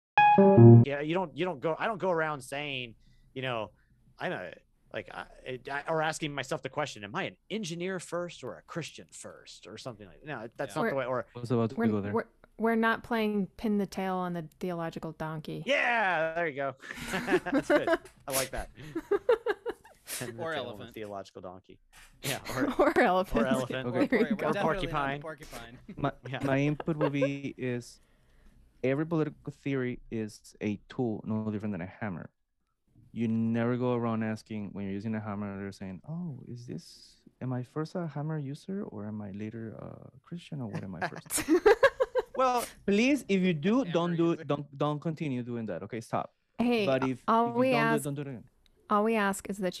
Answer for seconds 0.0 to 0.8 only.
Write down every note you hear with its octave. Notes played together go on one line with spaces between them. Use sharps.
G#5
G3
A#2